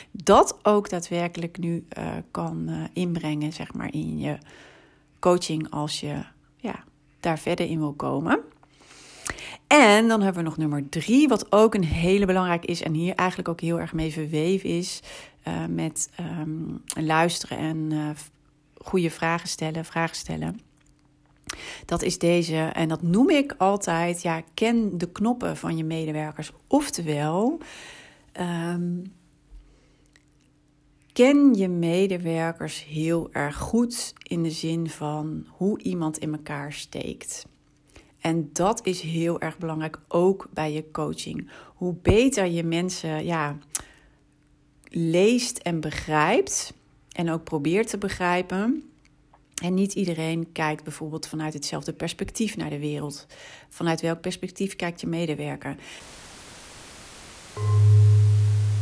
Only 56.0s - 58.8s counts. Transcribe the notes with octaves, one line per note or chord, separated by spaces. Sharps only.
G#2